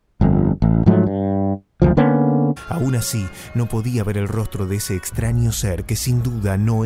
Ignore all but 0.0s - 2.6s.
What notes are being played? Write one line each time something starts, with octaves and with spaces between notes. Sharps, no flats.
G1 F2
A1
G#2 F3 F#3 A3
G2
F#1 D2 F3
D3 A#3 B3 C#4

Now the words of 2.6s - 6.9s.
Aún así, no podía ver el rostro de ese extraño ser que sin duda no